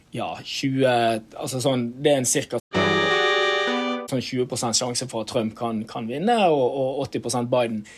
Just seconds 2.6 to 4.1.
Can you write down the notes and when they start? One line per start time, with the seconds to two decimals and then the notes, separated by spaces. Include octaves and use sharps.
2.74 G2 E3 F#3 G4 G#4 D5 A#6
3.11 F#4
3.67 B3